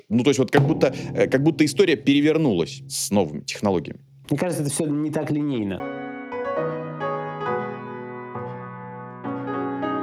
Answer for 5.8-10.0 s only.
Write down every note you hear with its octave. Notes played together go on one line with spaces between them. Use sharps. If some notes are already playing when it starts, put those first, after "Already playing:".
Already playing: C#3 B3 C#5 F#5
B4
C#5
D#3 B3 B4 D#5
G#4 C#5
G#4
B2 G#3 B3 F#4 B4
B2 F#3 B3
B2 F#3 B3 C#4 F#4
G#4
C#4 F#4
D#4 G#4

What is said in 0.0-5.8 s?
Ну, то есть вот как будто, как будто история перевернулась с новыми технологиями. Мне кажется, это все не так линейно.